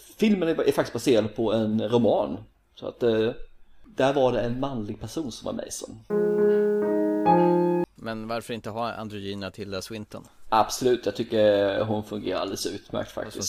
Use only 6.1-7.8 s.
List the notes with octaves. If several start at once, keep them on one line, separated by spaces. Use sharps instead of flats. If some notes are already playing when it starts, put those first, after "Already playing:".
Already playing: F3 G#3
G#3
D#4
F3 G#5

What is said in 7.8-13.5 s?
Men varför inte ha androgyna Tilda Swinton? Absolut, jag tycker hon fungerar alldeles utmärkt Som faktiskt.